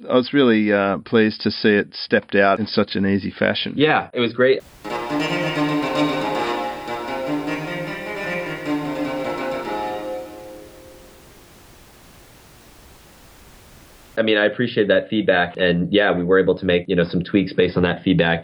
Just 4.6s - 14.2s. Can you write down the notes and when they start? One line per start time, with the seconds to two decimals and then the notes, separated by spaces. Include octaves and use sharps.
4.84 G#2
4.90 A#2
5.10 D3
5.20 D#3
5.30 F3
5.43 D#3
5.55 D3
5.69 D3
5.82 C3
5.95 D3
6.09 C3
6.21 G#2
6.35 A#2
6.88 A#2
7.08 C3
7.27 D3
7.47 D#3
7.67 F3
7.87 G3
8.06 G#3
8.16 G3
8.26 F3
8.46 D#3
8.66 D3
8.85 C3
8.95 D3
9.05 C3
9.20 C3
9.24 A#2
9.38 C3
9.51 A#2
9.65 G#2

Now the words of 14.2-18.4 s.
I mean, I appreciate that feedback. And yeah, we were able to make, you know, some tweaks based on that feedback